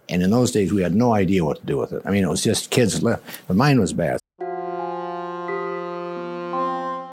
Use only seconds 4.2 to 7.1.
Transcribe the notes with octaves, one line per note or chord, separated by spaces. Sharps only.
F3 F#4 F5 F#5
G#5
G4 D#6 B6
B3
C4 G5 C6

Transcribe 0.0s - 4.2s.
And in those days, we had no idea what to do with it. I mean, it was just kids left, but mine was bad.